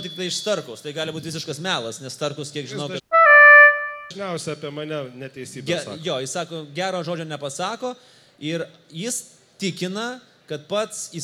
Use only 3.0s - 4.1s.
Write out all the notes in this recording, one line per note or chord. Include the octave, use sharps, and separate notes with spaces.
E5
D5